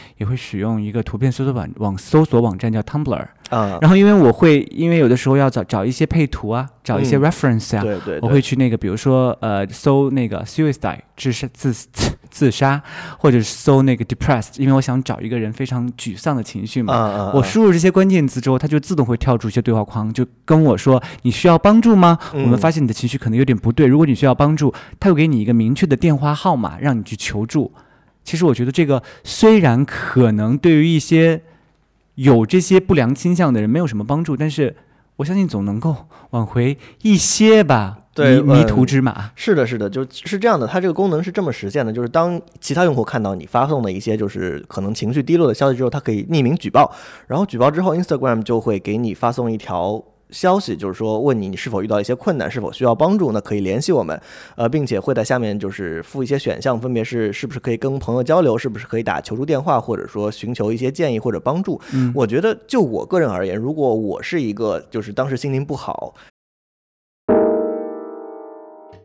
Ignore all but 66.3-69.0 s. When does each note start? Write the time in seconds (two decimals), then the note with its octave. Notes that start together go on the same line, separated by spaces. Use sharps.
67.28 G#3 A#3 D#4 E4 G4 A4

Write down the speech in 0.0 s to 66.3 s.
也会使用一个图片搜索网网搜索网站叫 Tumblr 啊，然后因为我会因为有的时候要找找一些配图啊。找一些 reference 啊，对对，我会去那个，比如说呃，搜那个 suicide 自杀自 自杀，或者是搜那个 depressed，因为我想找一个人非常沮丧的情绪嘛。我输入这些关键词之后，它就自动会跳出一些对话框，就跟我说你需要帮助吗？我们发现你的情绪可能有点不对，如果你需要帮助，它会给你一个明确的电话号码让你去求助。其实我觉得这个虽然可能对于一些有这些不良倾向的人没有什么帮助，但是。我相信总能够挽回一些吧，对迷途知马。是的，是的，就是这样的。它这个功能是这么实现的，就是当其他用户看到你发送的一些就是可能情绪低落的消息之后，它可以匿名举报，然后举报之后，Instagram 就会给你发送一条。消息就是说，问你你是否遇到一些困难，是否需要帮助，那可以联系我们，呃，并且会在下面就是附一些选项，分别是是不是可以跟朋友交流，是不是可以打求助电话，或者说寻求一些建议或者帮助。嗯，我觉得就我个人而言，如果我是一个就是当时心情不好。